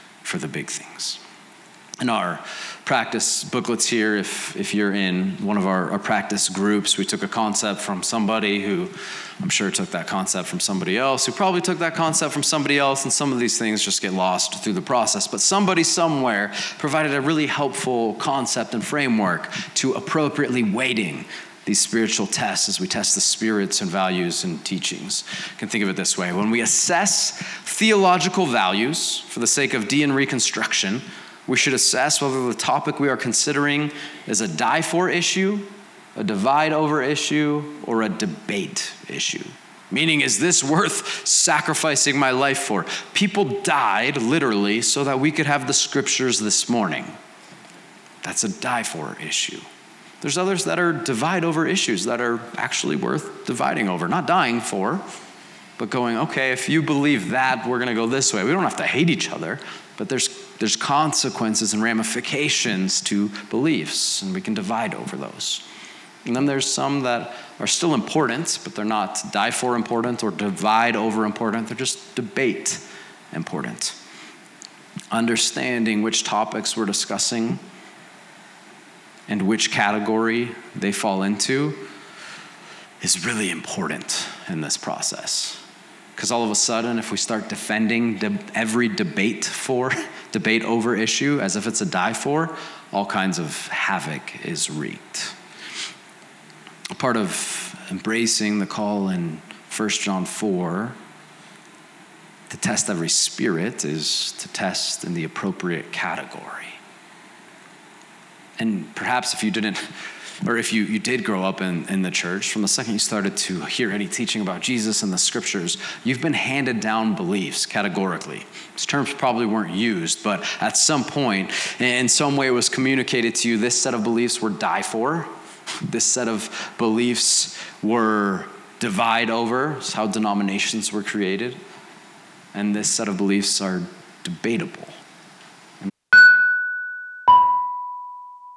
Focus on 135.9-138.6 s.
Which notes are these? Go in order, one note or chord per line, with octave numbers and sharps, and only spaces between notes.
F#6
B5